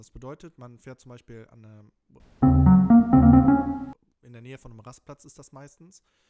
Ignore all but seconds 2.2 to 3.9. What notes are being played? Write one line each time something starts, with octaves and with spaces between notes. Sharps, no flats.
D#2 C#3 C4
F#3
A#3
D#2 C#3 C4
A#3
C4
C#4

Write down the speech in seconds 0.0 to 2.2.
Das bedeutet, man fährt zum Beispiel an einem,